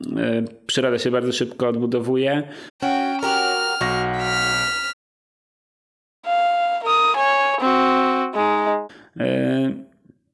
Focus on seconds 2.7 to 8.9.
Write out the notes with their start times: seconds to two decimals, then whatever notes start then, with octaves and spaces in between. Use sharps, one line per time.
2.82 C#4 F#4 G5
3.23 F#4 G4 A#4 F6
3.81 B1 F#4 A#6
4.19 F6 B6
6.26 F5
6.83 A#4 D#6
7.16 C#5 G#5
7.60 C4 F#4
8.34 G#3 D#4